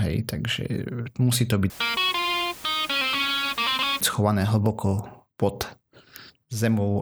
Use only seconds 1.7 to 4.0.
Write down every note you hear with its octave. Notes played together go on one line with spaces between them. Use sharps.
A#3
F#4
F4
D#4
C#4
C4
C#4
A#3
C4
C4
C#4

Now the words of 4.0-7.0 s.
schované hlboko pod zemou,